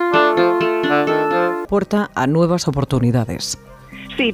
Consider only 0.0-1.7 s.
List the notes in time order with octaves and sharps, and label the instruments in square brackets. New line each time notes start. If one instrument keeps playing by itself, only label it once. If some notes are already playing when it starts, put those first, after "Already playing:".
Already playing: [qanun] F4
[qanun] A3 [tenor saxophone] D4
[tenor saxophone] F3 [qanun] F4
[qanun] A3
D4
[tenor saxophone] D3
[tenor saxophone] D#3 [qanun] A4
[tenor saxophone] F3 [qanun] F4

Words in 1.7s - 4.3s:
puerta a nuevas oportunidades. Sí,